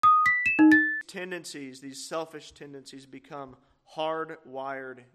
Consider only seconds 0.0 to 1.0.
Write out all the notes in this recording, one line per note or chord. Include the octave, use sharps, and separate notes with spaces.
D#6
B6
E7
D#4
A6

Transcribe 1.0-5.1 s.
tendencies, these selfish tendencies, become hardwired